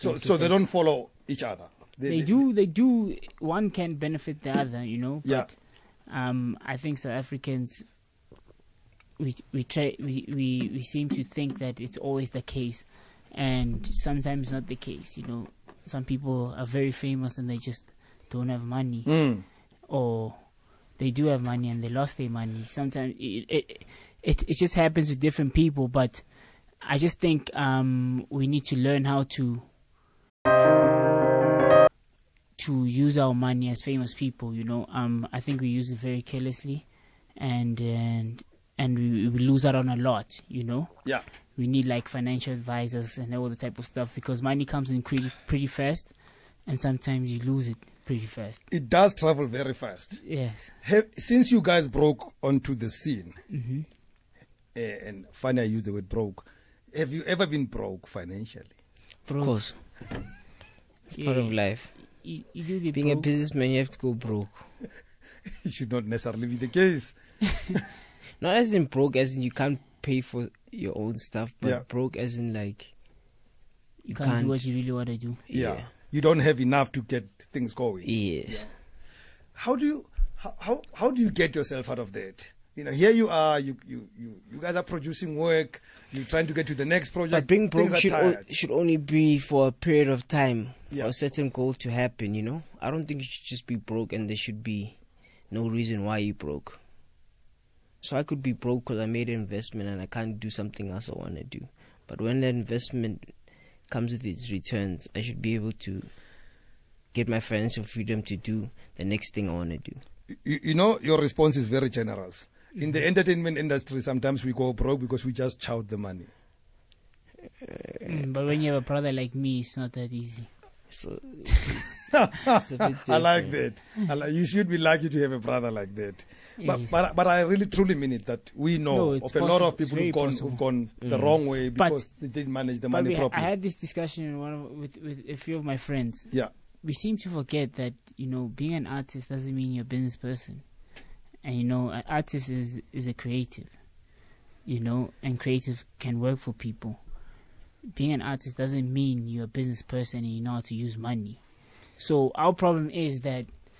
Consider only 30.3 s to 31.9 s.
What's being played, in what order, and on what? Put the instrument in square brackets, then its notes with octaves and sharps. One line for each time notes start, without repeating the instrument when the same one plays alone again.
[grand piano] C3 C5 D#5
D#3
C3
D#3
C3
D#3
C3 C#5
D#5